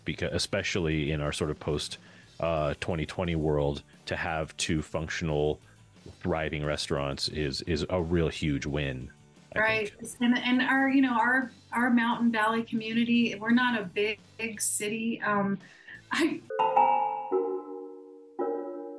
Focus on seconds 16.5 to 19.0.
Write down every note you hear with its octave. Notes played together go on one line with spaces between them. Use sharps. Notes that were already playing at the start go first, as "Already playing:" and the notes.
Already playing: A4 C5
A5 B5
G#5 A#5
D4 F#4 A#4
D4 F4 A#4 C#5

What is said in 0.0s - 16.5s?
because especially in our sort of post uh, 2020 world to have two functional thriving restaurants is is a real huge win I right and and our you know our our mountain valley community we're not a big, big city um i